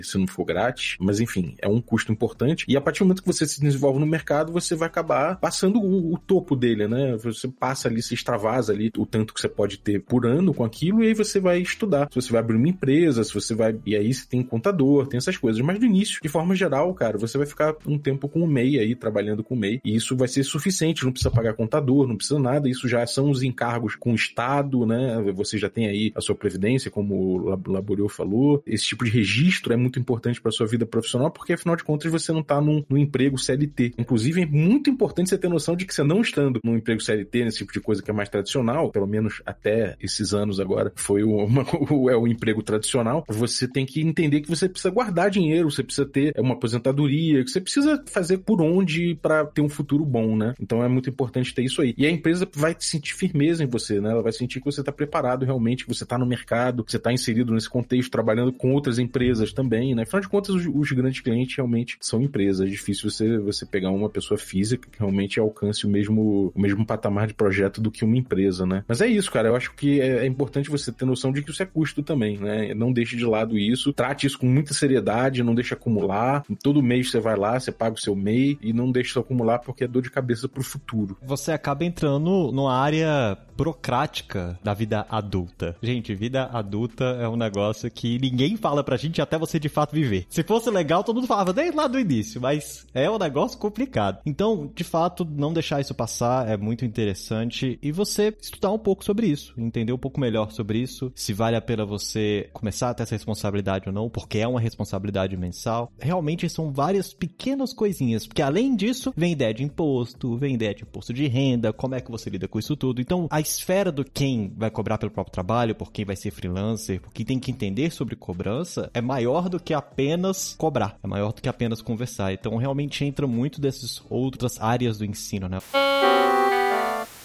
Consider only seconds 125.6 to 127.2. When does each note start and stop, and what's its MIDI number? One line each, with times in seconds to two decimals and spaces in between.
125.74 126.29 61
126.02 126.48 59
126.02 126.48 60
126.02 126.48 66
126.02 126.84 67
126.52 127.00 59
126.70 127.03 57
126.70 127.03 74
126.70 127.03 77